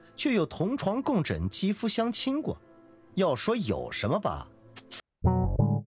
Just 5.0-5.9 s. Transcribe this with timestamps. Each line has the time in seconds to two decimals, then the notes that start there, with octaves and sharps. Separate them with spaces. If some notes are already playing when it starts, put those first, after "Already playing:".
5.24 F2 B2 F#3
5.44 F#1
5.59 A2 D3 G3 G#3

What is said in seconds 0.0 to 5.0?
却又同床共枕、肌肤相亲过；要说有什么吧，